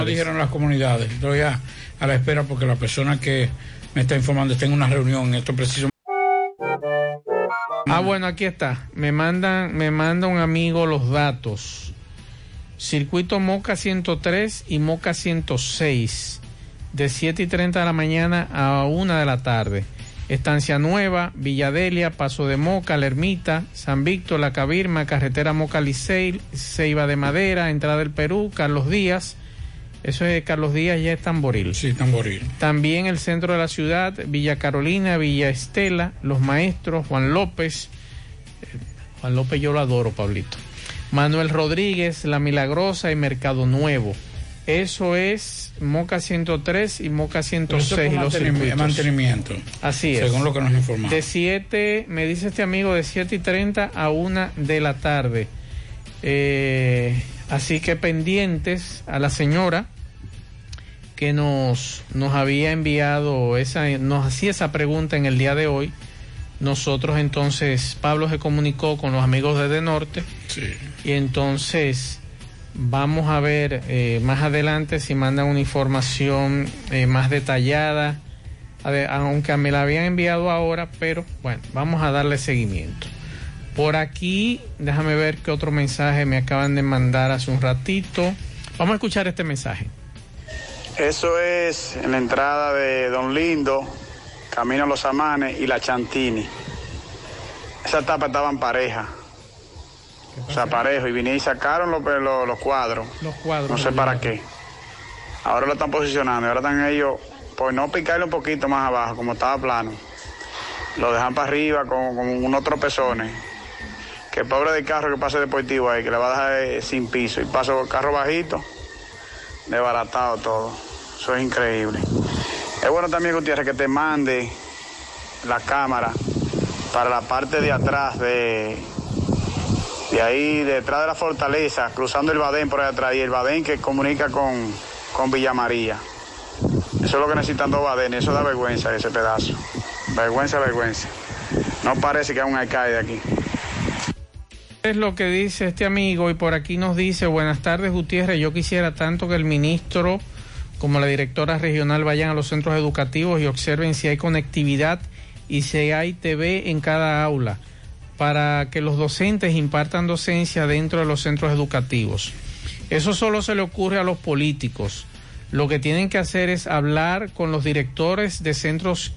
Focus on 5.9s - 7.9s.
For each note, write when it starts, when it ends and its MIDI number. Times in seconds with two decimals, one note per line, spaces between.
6.08 6.45 67
6.08 6.45 78
6.60 6.75 36
6.60 6.75 46
6.60 6.75 49
6.60 6.75 53
6.60 6.75 70
6.60 6.75 79
6.82 7.12 50
6.82 7.12 74
7.28 7.46 47
7.28 7.46 54
7.28 7.46 68
7.28 7.46 69
7.49 7.64 77
7.49 7.64 82
7.49 7.64 85
7.49 7.64 87
7.49 7.64 89
7.70 7.80 51
7.70 7.80 76
7.70 7.80 86